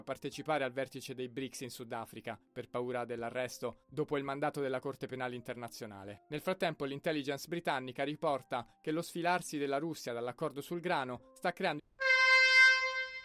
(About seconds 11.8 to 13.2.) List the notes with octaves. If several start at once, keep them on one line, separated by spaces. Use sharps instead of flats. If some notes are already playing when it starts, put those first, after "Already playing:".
C5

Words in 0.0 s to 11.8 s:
a partecipare al vertice dei BRICS in Sudafrica per paura dell'arresto dopo il mandato della Corte Penale Internazionale. Nel frattempo l'intelligence britannica riporta che lo sfilarsi della Russia dall'accordo sul grano sta creando